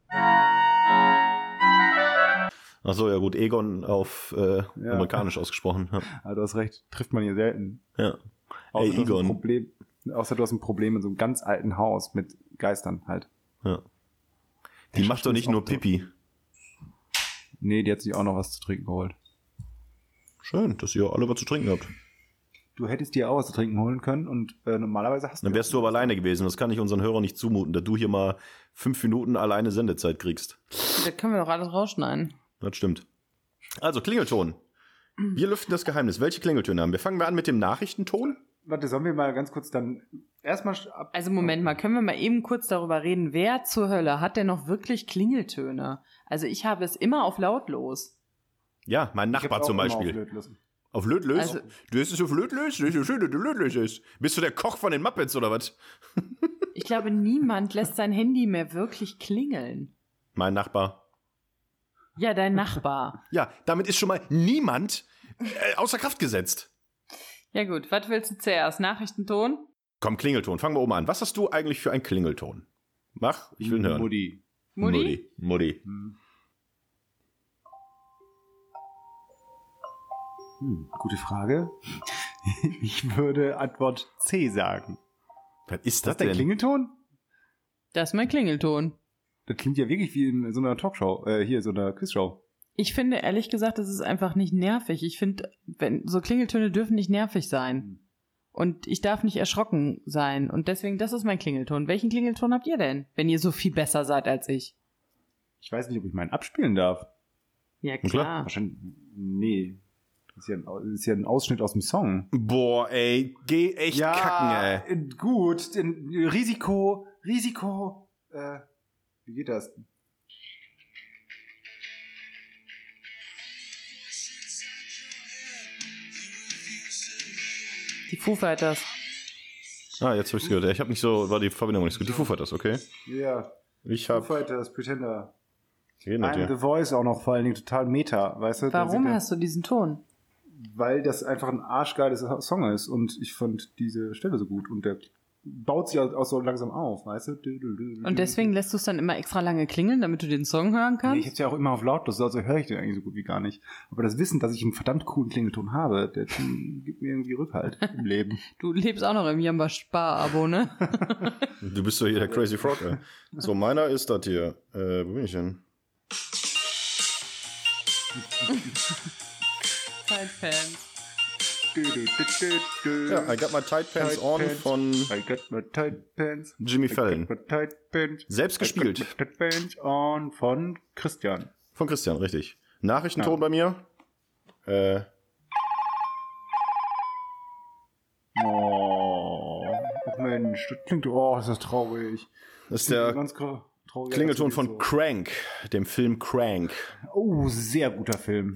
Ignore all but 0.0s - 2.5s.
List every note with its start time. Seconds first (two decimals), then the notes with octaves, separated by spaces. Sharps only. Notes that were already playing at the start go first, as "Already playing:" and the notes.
0.11 C#3 F#3 A#3 C#4 E4 F#5 A#5
0.85 C#3 F#3 A#3 C#4 E4
1.60 F#3 C#4 E4 G5 B5
1.79 F#5 A#5
1.92 E5
1.97 D5 F#5
2.16 C#5 E5
2.28 G5
2.34 F#3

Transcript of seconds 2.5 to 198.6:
Ach so, ja gut, Egon auf äh, ja. amerikanisch ausgesprochen. Ja. ja, du hast recht, trifft man hier selten. Ja. Außer, hey, Egon. Problem, außer du hast ein Problem in so einem ganz alten Haus mit Geistern halt. Ja. Die macht doch nicht nur Pipi. Nee, die hat sich auch noch was zu trinken geholt. Schön, dass ihr alle was zu trinken habt. Du hättest dir auch was zu trinken holen können und äh, normalerweise hast du. Dann wärst du aber alleine gewesen. Das kann ich unseren Hörern nicht zumuten, da du hier mal fünf Minuten alleine Sendezeit kriegst. Da können wir doch alles rausschneiden. Das stimmt. Also, Klingelton. Wir lüften das Geheimnis. Welche Klingeltöne haben wir? Fangen wir an mit dem Nachrichtenton? Warte, sollen wir mal ganz kurz dann erstmal ab. Also Moment mal, können wir mal eben kurz darüber reden, wer zur Hölle hat denn noch wirklich Klingeltöne? Also ich habe es immer auf lautlos. Ja, mein Nachbar zum Beispiel. Auf Lötlös? Also, du hast es auf Lötlös? Das ist so schön, dass du Lötlös ist. Bist du der Koch von den Muppets oder was? ich glaube, niemand lässt sein Handy mehr wirklich klingeln. Mein Nachbar. Ja, dein Nachbar. ja, damit ist schon mal niemand äh, außer Kraft gesetzt. Ja gut, was willst du zuerst? Nachrichtenton? Komm, Klingelton. Fangen wir oben an. Was hast du eigentlich für einen Klingelton? Mach, ich will ihn hören. Mutti. Mutti? Mutti. Mutti. Hm. Hm, gute Frage. ich würde Antwort C sagen. Was ist das, das ist der Klingelton? Das ist mein Klingelton. Das klingt ja wirklich wie in so einer Talkshow, äh, hier, so einer Quizshow. Ich finde ehrlich gesagt, das ist einfach nicht nervig. Ich finde, wenn so Klingeltöne dürfen nicht nervig sein. Und ich darf nicht erschrocken sein. Und deswegen, das ist mein Klingelton. Welchen Klingelton habt ihr denn, wenn ihr so viel besser seid als ich? Ich weiß nicht, ob ich meinen abspielen darf. Ja, klar. klar. Wahrscheinlich, nee. Das ist ja, ein, das ist ja ein Ausschnitt aus dem Song. Boah, ey, geh echt kacken, ey. äh, gut. denn Risiko, Risiko. Äh, wie geht das? Die Foo Fighters. Ah, jetzt hab ich's gehört. Ich habe nicht so, war die Verbindung nicht so gut. Die Foo Fighters, okay. Ja. Ich Foo hab, Fighters, Pretender. geht I'm The Voice auch noch vor allen Dingen total meta, weißt du? Warum hast du diesen Ton? Weil das einfach ein arschgeiles Song ist und ich fand diese Stelle so gut und der baut sich auch so langsam auf, weißt du? Und deswegen lässt du es dann immer extra lange klingeln, damit du den Song hören Nee, kannst? ich hab's ja auch immer auf lautlos, also höre ich den eigentlich so gut wie gar nicht. Aber das Wissen, dass ich einen verdammt coolen Klingelton habe, der gibt mir irgendwie Rückhalt im Leben. Du lebst auch noch im Jamba Spar-Abo, ne? Du bist doch hier der Crazy Frog, ey. So, meiner ist das hier. Äh, wo bin ich denn? Zeitfans. Ja, I got my tight pants Tight on pants. von I got my tight pants. Jimmy Fallon. tight pants. Selbst gespielt. tight pants on von Christian. Von Christian, richtig. Nachrichtenton Ja. bei mir. Äh, Oh, Mensch, das klingt, oh, ist das traurig. das ist der ganz gra- traurig. Klingelton von so. Crank, dem Film Crank. Oh, sehr guter Film.